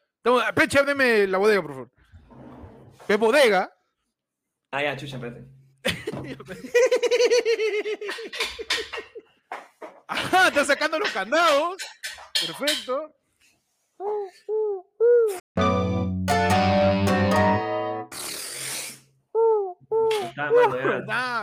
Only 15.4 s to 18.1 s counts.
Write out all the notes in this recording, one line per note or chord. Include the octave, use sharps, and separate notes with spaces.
F#2 A2 B3 D6
D4 F4 A4 F#6 C7 C#7
G2 D#4 F#4 D5
G3 C4 F#4
A2 B3 D#5 A#5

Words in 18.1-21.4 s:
Mano, ya.